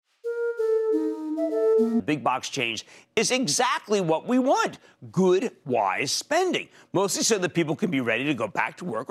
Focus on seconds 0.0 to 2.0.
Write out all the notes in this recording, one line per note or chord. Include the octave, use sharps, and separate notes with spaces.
A#4
A4
D#4
E5
A4
A#3